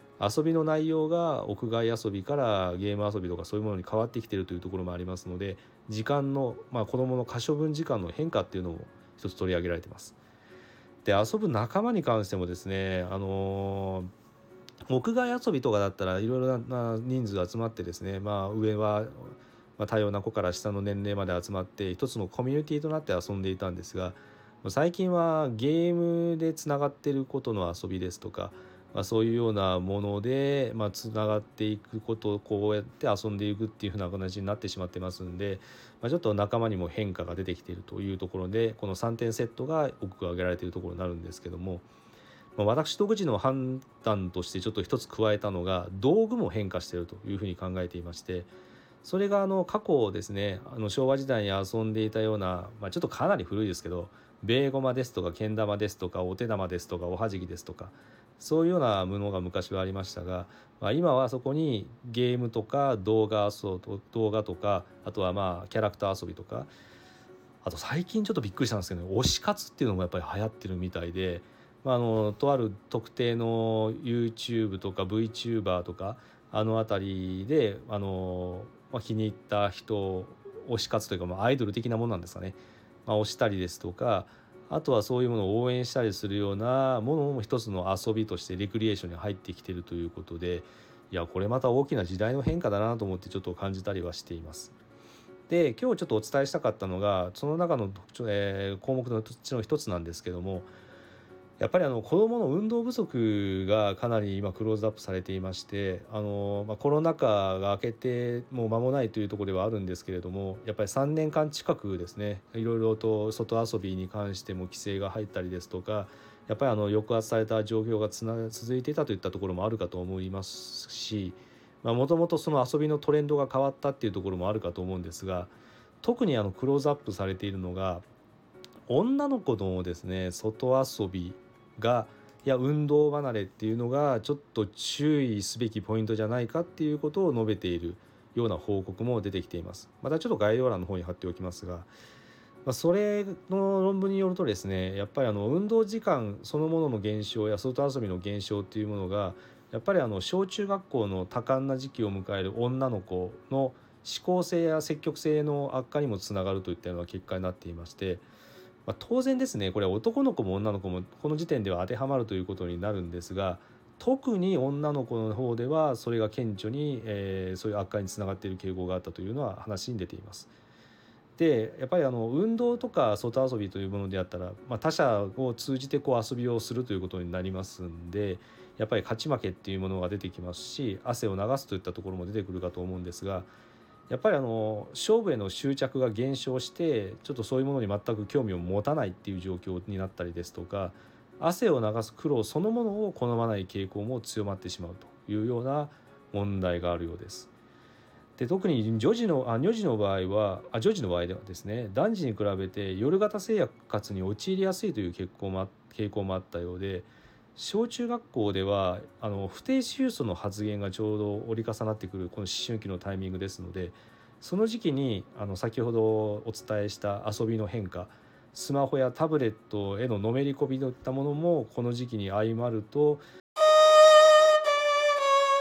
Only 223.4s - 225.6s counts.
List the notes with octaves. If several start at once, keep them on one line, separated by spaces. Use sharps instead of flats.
D#5
D5
C#5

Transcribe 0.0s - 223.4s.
遊びの内容が屋外遊びからゲーム遊びとかそういうものに変わってきてるというところもありますので時間の、まあ、子どもの可処分時間の変化っていうのも一つ取り上げられてます。で遊ぶ仲間に関してもですねあのー、屋外遊びとかだったらいろいろな人数集まってですね、まあ、上は、多様な子から下の年齢まで集まって一つのコミュニティとなって遊んでいたんですが最近はゲームでつながってることの遊びですとかまあ、そういうようなもので、まあ、つながっていくことをこうやって遊んでいくっていうふうな形になってしまってますんで、まあ、ちょっと仲間にも変化が出てきているというところでこの3点セットが多く挙げられているところになるんですけども、まあ、私独自の判断としてちょっと一つ加えたのが道具も変化しているというふうに考えていまして。それがあの過去ですねあの昭和時代に遊んでいたような、まあ、ちょっとかなり古いですけどベーゴマですとかけん玉ですとかお手玉ですとかおはじきですとかそういうようなものが昔はありましたが、まあ、今はそこにゲームとか動画動画とかあとはまあキャラクター遊びとかあと最近ちょっとびっくりしたんですけど、ね、推し活っていうのもやっぱり流行ってるみたいで、まあ、あのとある特定の YouTube とか VTuber とか あの辺りであの、まあ、気に入った人推し活というか、まあ、アイドル的なものなんですかね、まあ、推したりですとかあとはそういうものを応援したりするようなものも一つの遊びとしてレクリエーションに入ってきてるということでいやこれまた大きな時代の変化だなと思ってちょっと感じたりはしています。で今日ちょっとお伝えしたかったのがその中の、えー、項目のうちの一つなんですけども やっぱりあの子どもの運動不足がかなり今クローズアップされていましてあの、まあ、コロナ禍が明けてもう間もないというところではあるんですけれどもやっぱり3年間近くですねいろいろと外遊びに関しても規制が入ったりですとか やっぱりあの抑圧された状況がつな続いていたといったところもあるかと思いますしもともとその遊びのトレンドが変わったっていうところもあるかと思うんですが特にあのクローズアップされているのが女の子のですね外遊びがいや運動離れっていうのがちょっと注意すべきポイントじゃないかっていうことを述べているような報告も出てきています。またちょっと概要欄の方に貼っておきますが、まあ、それの論文によるとですねやっぱりあの運動時間そのものの減少や外遊びの減少っていうものがやっぱりあの小中学校の多感な時期を迎える女の子の思考性や積極性の悪化にもつながるといったような結果になっていましてまあ、当然ですねこれは男の子も女の子もこの時点では当てはまるということになるんですが特に女の子の方ではそれが顕著に、えー、そういう悪化につながっている傾向があったというのは話に出ています。でやっぱりあの運動とか外遊びというものであったら、まあ、他者を通じてこう遊びをするということになりますんでやっぱり勝ち負けっていうものが出てきますし汗を流すといったところも出てくるかと思うんですがやっぱりあの勝負への執着が減少してちょっとそういうものに全く興味を持たないっていう状況になったりですとか汗を流す苦労そのものを好まない傾向も強まってしまうというような問題があるようです。で特に女児のあ女児の場合はあ女児の場合ではですね男児に比べて夜型生活に陥りやすいという傾向も傾向もあったようで小中学校ではあの不定収素の発言がちょうど折り重なってくるこの思春期のタイミングですのでその時期にあの先ほどお伝えした遊びの変化スマホやタブレットへののめり込みといったものもこの時期に相まると